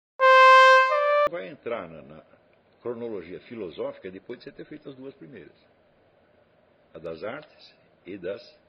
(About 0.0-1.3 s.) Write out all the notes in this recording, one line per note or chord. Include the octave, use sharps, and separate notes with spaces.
C5
D5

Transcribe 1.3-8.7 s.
vai entrar na, na cronologia filosófica depois de você ter feito as duas primeiras: a das artes e das